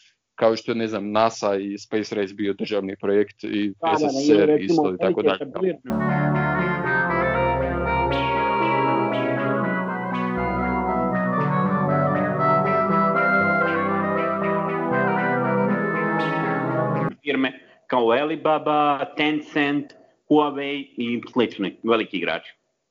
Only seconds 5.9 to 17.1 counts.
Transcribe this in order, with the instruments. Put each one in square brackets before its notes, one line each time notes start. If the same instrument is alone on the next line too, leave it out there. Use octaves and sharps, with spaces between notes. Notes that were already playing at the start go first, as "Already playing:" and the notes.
Already playing: [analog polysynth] D2 D3 F#3 A3
[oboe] F#4
[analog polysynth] F#3 [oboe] F4
[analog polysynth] D3 [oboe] F4
[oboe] F#4
[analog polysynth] F3 [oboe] F4
[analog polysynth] C3 [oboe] D#4
[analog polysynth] C#2 [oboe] E4
[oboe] A4
[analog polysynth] C#2 [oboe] A#4
[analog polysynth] F3
[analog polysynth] C3 [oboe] A#4
[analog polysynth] C#4 [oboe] A#4
[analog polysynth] G#3
E4
B2
C#4
G#3
[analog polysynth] F#3 [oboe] B4
[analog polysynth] B2 [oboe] C5
[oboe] B4
C5
[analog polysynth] B3 [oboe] C#5
[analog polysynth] C2 [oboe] F5
[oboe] E5
[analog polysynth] F#3 [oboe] F5
[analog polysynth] B2 [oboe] E5
[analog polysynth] F#3 [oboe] D#5
[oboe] D5
[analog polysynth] D3
[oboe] C#5
[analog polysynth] G2
[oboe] D5
[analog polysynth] G2 [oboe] E5
[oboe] D5
[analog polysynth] F#3 [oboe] D#5
[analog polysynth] D3 [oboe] E5
[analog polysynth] G3 [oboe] E5
[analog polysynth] E3 [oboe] E5
[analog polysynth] C4 [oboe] F5
[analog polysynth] G2
[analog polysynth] G3 [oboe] C5
[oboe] C#5
[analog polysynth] E3 [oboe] D5
[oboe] D#5
[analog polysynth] G3 [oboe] E5
[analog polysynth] E3 [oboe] D#5
[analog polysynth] B3
[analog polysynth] C3 [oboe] C5
[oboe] A#4
[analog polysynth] G3 [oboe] B4
[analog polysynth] E3 [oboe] A#4
[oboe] A#4
[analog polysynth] G#3 [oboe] A4
[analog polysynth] D#3
C#4
C3
G#3
D#3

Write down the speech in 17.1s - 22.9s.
firme kao Alibaba, Tencent, Huawei i slični veliki igrači.